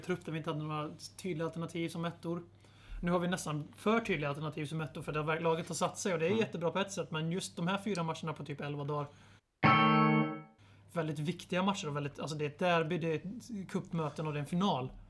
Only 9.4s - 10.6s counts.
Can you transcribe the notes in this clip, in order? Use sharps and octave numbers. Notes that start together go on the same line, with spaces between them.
D#3 A3 C#5 G5 E6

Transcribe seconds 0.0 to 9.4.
trupp där vi inte hade några tydliga alternativ som ettor. Nu har vi nästan för tydliga alternativ som ettor för det laget har satt sig och det är Mm. jättebra på ett sätt men just de här fyra matcherna på typ 11 dagar